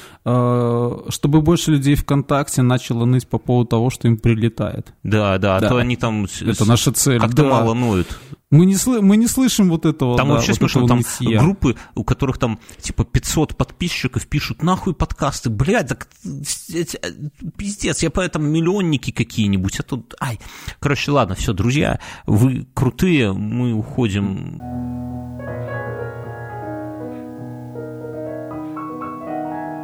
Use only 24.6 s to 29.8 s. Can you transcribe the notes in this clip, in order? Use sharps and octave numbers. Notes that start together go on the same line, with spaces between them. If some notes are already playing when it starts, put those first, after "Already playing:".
Already playing: E2 B2 D#5 F#5
B2
B2
C#5
A#2 B4 D#5
C#5
G#4 B4
A#3 G#4
A#4
A#2 G#4
G#4
D#4
B3
B2
D#4 A#4
A#4
D#4 D#5
C#5 E5
D#3 B5 D#6
C#6 E6
B3
C#6 E6
E5
D#3 D#5 F#5
A#5
E5 G#5
D#3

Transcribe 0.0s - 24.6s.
э, чтобы больше людей ВКонтакте начало ныть по поводу того, что им прилетает. Да, да, да. а то они там... Это наша цель. Как-то да. мало ноют. Мы не, сли, мы не слышим вот этого. Там да, вообще вот смешно, там нытья. группы, у которых там типа 500 подписчиков пишут, нахуй подкасты, блядь, так пиздец, я поэтому миллионники какие-нибудь, а тут, ай. Короче, ладно, все, друзья, вы крутые, мы уходим.